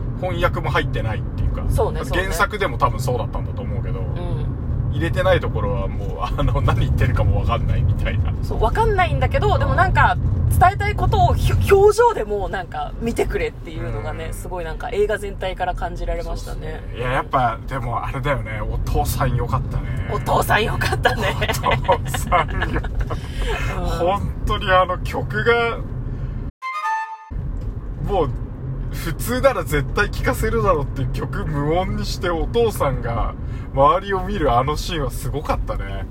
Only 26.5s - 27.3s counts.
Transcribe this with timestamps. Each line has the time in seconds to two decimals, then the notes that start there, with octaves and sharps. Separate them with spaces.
26.62 C6
26.73 D#6
26.83 A5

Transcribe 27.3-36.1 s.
もう、普通なら絶対聴かせるだろうっていう曲無音にしてお父さんが周りを見るあのシーンはすごかったね。